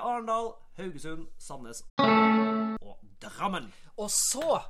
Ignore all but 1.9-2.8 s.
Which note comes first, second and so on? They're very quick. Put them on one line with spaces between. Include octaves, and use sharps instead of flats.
C#4 A3 A4